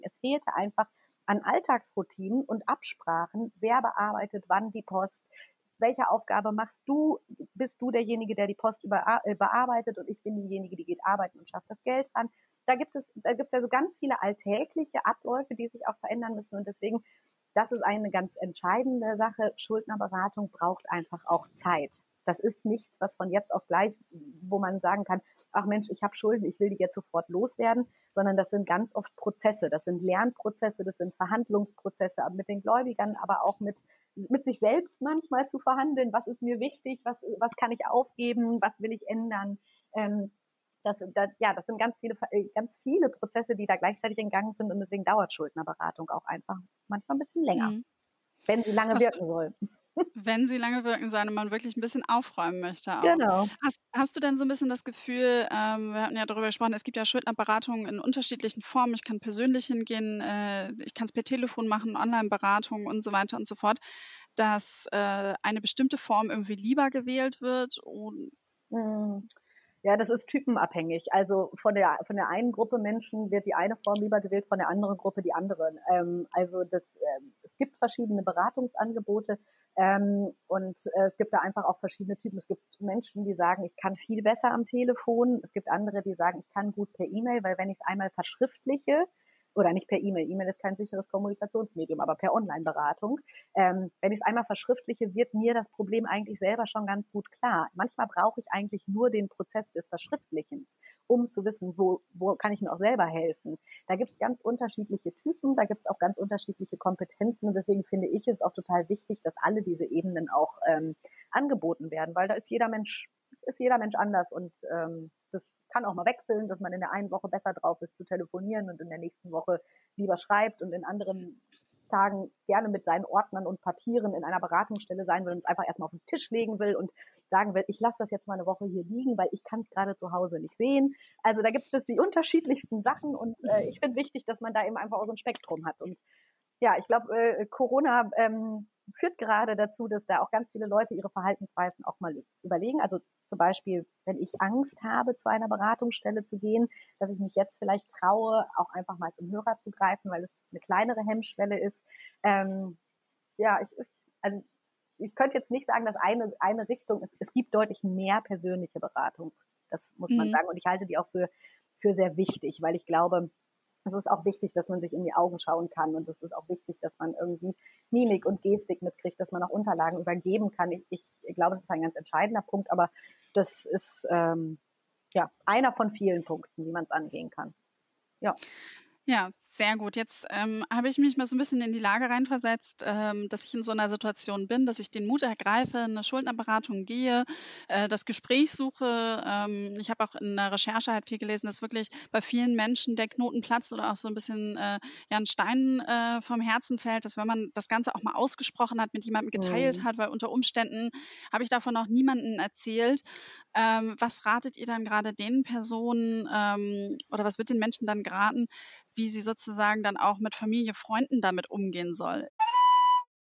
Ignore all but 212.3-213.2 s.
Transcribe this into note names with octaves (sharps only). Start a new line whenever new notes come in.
A5
A#5
B5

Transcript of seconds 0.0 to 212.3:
Es fehlte einfach an Alltagsroutinen und Absprachen, wer bearbeitet wann die Post, welche Aufgabe machst du? Bist du derjenige, der die Post über, äh, bearbeitet und ich bin diejenige, die geht arbeiten und schafft das Geld an? Da gibt es, da gibt es ja so ganz viele alltägliche Abläufe, die sich auch verändern müssen und deswegen, das ist eine ganz entscheidende Sache. Schuldnerberatung braucht einfach auch Zeit. Das ist nichts, was von jetzt auf gleich, wo man sagen kann, ach Mensch, ich habe Schulden, ich will die jetzt sofort loswerden, sondern das sind ganz oft Prozesse, das sind Lernprozesse, das sind Verhandlungsprozesse mit den Gläubigern, aber auch mit, mit sich selbst manchmal zu verhandeln, was ist mir wichtig, was, was kann ich aufgeben, was will ich ändern. Ähm, das, das, ja, das sind ganz viele, ganz viele Prozesse, die da gleichzeitig in Gang sind und deswegen dauert Schuldnerberatung auch einfach manchmal ein bisschen länger, mhm. wenn sie lange wirken soll wenn sie lange wirken sollen und man wirklich ein bisschen aufräumen möchte. Auch. Genau. Hast, hast du denn so ein bisschen das Gefühl, ähm, wir hatten ja darüber gesprochen, es gibt ja Schuldnerberatungen in unterschiedlichen Formen. Ich kann persönlich hingehen, äh, ich kann es per Telefon machen, Online-Beratung und so weiter und so fort, dass äh, eine bestimmte Form irgendwie lieber gewählt wird und hm. Ja, das ist typenabhängig. Also von der von der einen Gruppe Menschen wird die eine Form lieber gewählt, von der anderen Gruppe die andere. Ähm, also das, äh, es gibt verschiedene Beratungsangebote. Ähm, und äh, es gibt da einfach auch verschiedene Typen. Es gibt Menschen, die sagen, ich kann viel besser am Telefon. Es gibt andere, die sagen, ich kann gut per E-Mail, weil wenn ich es einmal verschriftliche, oder nicht per E-Mail, E-Mail ist kein sicheres Kommunikationsmedium, aber per Online-Beratung, ähm, wenn ich es einmal verschriftliche, wird mir das Problem eigentlich selber schon ganz gut klar. Manchmal brauche ich eigentlich nur den Prozess des Verschriftlichens um zu wissen, wo, wo kann ich mir auch selber helfen. Da gibt es ganz unterschiedliche Typen, da gibt es auch ganz unterschiedliche Kompetenzen und deswegen finde ich es auch total wichtig, dass alle diese Ebenen auch ähm, angeboten werden, weil da ist jeder Mensch, ist jeder Mensch anders und ähm, das kann auch mal wechseln, dass man in der einen Woche besser drauf ist zu telefonieren und in der nächsten Woche lieber schreibt und in anderen Tagen gerne mit seinen Ordnern und Papieren in einer Beratungsstelle sein will und es einfach erstmal auf den Tisch legen will und sagen will, ich lasse das jetzt mal eine Woche hier liegen, weil ich kann es gerade zu Hause nicht sehen. Also da gibt es die unterschiedlichsten Sachen und äh, ich finde wichtig, dass man da eben einfach auch so ein Spektrum hat. Und ja, ich glaube, äh, Corona ähm, führt gerade dazu, dass da auch ganz viele Leute ihre Verhaltensweisen auch mal überlegen. Also zum Beispiel, wenn ich Angst habe, zu einer Beratungsstelle zu gehen, dass ich mich jetzt vielleicht traue, auch einfach mal zum Hörer zu greifen, weil es eine kleinere Hemmschwelle ist. Ähm, ja, ich, ich, also ich könnte jetzt nicht sagen, dass eine, eine Richtung ist. Es gibt deutlich mehr persönliche Beratung. Das muss man mhm. sagen. Und ich halte die auch für, für sehr wichtig, weil ich glaube, es ist auch wichtig, dass man sich in die Augen schauen kann und es ist auch wichtig, dass man irgendwie Mimik und Gestik mitkriegt, dass man auch Unterlagen übergeben kann. Ich, ich glaube, das ist ein ganz entscheidender Punkt, aber das ist ähm, ja einer von vielen Punkten, wie man es angehen kann. Ja. Ja, sehr gut. Jetzt ähm, habe ich mich mal so ein bisschen in die Lage reinversetzt, ähm, dass ich in so einer Situation bin, dass ich den Mut ergreife, eine Schuldnerberatung gehe, äh, das Gespräch suche. Ähm, ich habe auch in der Recherche halt viel gelesen, dass wirklich bei vielen Menschen der Knoten platzt oder auch so ein bisschen äh, ja ein Stein äh, vom Herzen fällt, dass wenn man das Ganze auch mal ausgesprochen hat, mit jemandem geteilt mhm. hat, weil unter Umständen habe ich davon auch niemanden erzählt. Ähm, was ratet ihr dann gerade den Personen ähm, oder was wird den Menschen dann geraten, wie sie sozusagen dann auch mit Familie, Freunden damit umgehen soll.